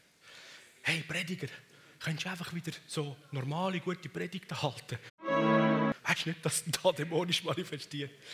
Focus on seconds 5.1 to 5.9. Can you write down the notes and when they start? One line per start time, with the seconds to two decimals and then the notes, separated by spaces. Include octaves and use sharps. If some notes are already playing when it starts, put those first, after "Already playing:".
5.24 D#3 A3 C#4 E4 C#5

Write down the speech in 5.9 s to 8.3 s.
Weißt du nicht, dass du da dämonisch manifestiert?